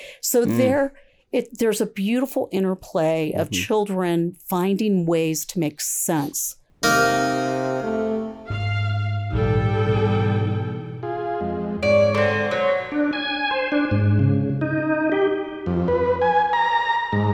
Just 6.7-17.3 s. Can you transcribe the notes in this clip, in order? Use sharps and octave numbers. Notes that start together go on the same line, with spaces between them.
C3 A#3 D#4
A3
G#2 F5
A#1 G#2 D#3 G3 A4 G5
B2 E3
F4 G#4
F2 G#3
G#2 C#5 D5
D3 C4
F#3 C5 C#5
D4
G#5
C5
D4
G#2
C#3
D#4
G4
F2
B4
G#5
A#5
G#2